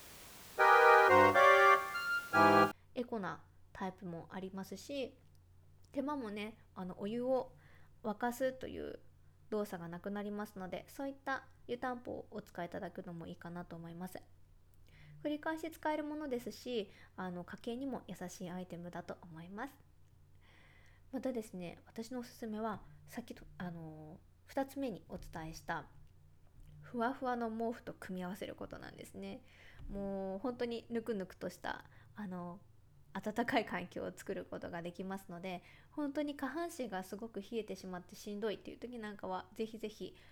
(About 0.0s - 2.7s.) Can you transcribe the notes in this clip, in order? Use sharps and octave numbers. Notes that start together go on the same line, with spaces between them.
G4 A#4 B4 D#5 G5 G#5
G2 F#4 C5 A#5 C6
G4 C#5 D5 F5 D6 G6
F6
G#2 E3 G4 G#5 F6